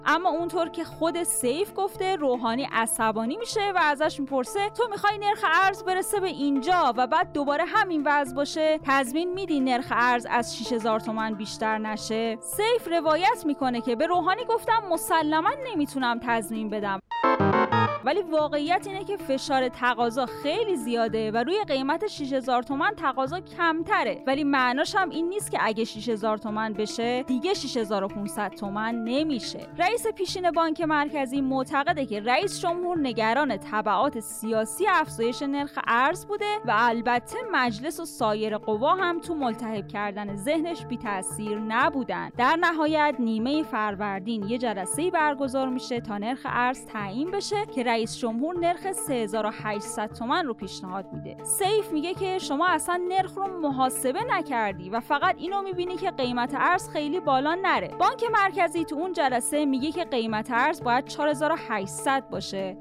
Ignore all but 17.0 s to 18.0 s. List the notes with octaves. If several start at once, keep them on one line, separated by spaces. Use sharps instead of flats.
A#5
C4 E4 A4 C5 C#5
G2 D#3 G3
A3 C4 F#4 A#4 C5 C#5
A2 A#4 G#5 A#5 D#6
D5